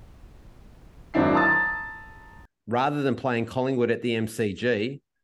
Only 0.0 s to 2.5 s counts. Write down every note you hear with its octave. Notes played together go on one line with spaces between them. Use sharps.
G#1 F#3 C4 D4 E4 C7
A5 A#5 C6 D#6 E6 A6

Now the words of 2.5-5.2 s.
rather than playing Collingwood at the MCG,